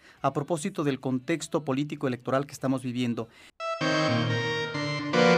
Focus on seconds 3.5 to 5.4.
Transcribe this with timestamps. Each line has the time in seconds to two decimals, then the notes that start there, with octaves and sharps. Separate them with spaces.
3.60 E5
3.81 D#3 C4 C#5 G5
4.08 A#2
4.30 A#4
4.74 D3 C6
5.13 F3 A#3 F#4 B4 C5 D5